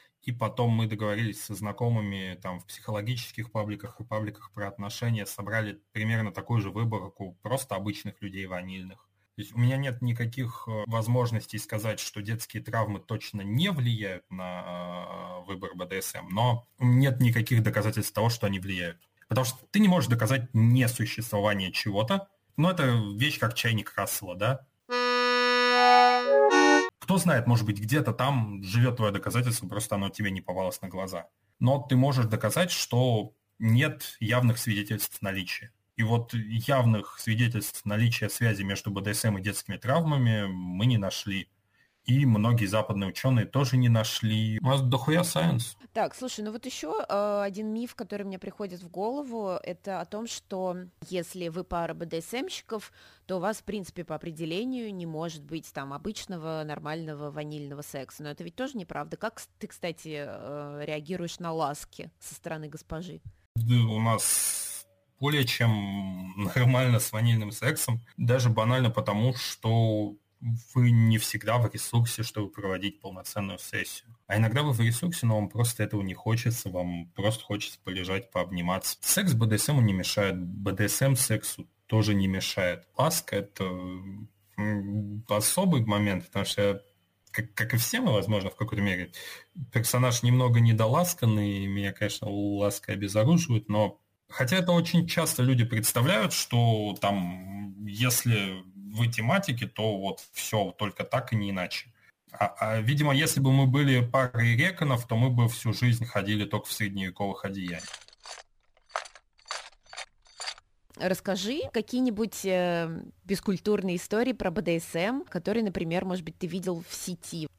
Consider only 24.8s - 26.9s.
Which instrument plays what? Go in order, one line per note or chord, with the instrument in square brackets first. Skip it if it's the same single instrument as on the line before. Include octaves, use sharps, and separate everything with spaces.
[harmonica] B3
[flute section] F#5 G#5
G#4 C#5
[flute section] D4 G#5 F#6 [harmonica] F#4 A#4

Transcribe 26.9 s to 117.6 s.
Кто знает, может быть, где-то там живет твое доказательство, просто оно тебе не попалось на глаза. Но ты можешь доказать, что нет явных свидетельств наличия. И вот явных свидетельств наличия связи между БДСМ и детскими травмами мы не нашли. И многие западные ученые тоже не нашли. У нас дохуя сайенс. Так, слушай, ну вот еще э, один миф, который мне приходит в голову, это о том, что если вы пара БДСМщиков, то у вас, в принципе, по определению не может быть там обычного нормального ванильного секса. Но это ведь тоже неправда. Как ты, кстати, э, реагируешь на ласки со стороны госпожи? Да, у нас более чем нормально с ванильным сексом, даже банально потому, что вы не всегда в ресурсе, чтобы проводить полноценную сессию. А иногда вы в ресурсе, но вам просто этого не хочется, вам просто хочется полежать, пообниматься. Секс БДСМу не мешает, БДСМ сексу тоже не мешает. Ласка– это особый момент, потому что как, как и все мы, возможно, в какой-то мере, персонаж немного недоласканный, меня, конечно, ласка обезоруживает, но хотя это очень часто люди представляют, что там, если в тематике, то вот все только так и не иначе. А, а, видимо, если бы мы были парой реконов, то мы бы всю жизнь ходили только в средневековых одеяниях. Расскажи какие-нибудь э, бескультурные истории про БДСМ, которые, например, может быть, ты видел в сети.